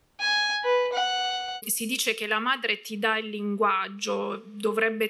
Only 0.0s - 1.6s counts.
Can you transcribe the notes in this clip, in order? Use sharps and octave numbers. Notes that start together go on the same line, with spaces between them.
G#5
B4
F#5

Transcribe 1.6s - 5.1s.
si dice che la madre ti dà il linguaggio dovrebbe